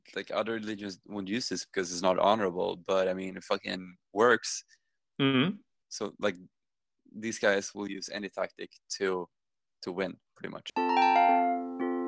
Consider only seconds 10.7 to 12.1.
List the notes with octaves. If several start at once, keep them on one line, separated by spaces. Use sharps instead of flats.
C4 F4 A4 A5
A#5
G5
A5
F5
C4 F4 A4
C4 F4 A4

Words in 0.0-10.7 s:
like other legions wouldn't use this because it's not honorable. But I mean, it fucking works. hmm So like these guys will use any tactic to to win, pretty much.